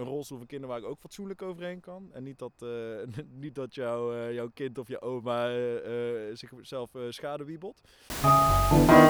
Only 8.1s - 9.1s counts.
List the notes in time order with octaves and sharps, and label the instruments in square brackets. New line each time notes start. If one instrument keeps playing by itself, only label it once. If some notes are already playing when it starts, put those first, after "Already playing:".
[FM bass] C#3 [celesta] E5 G#5 D#6
[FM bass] F#1
[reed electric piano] D3 E3 B3 [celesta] A5
[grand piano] D#3 [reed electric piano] B3 D4 E4 [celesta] C6